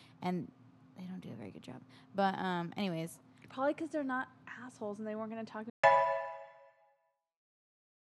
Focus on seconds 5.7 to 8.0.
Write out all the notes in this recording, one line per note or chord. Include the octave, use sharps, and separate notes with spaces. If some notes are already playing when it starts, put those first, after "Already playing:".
C#5 E5 G#5 B5